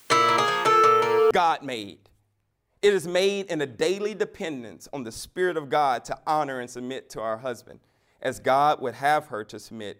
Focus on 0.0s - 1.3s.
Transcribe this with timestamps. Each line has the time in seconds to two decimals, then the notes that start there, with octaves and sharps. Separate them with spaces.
0.10 A#2 E4
0.29 A#3
0.38 G#4
0.48 F3
0.65 A#2 A4
0.84 A#2
1.02 A#3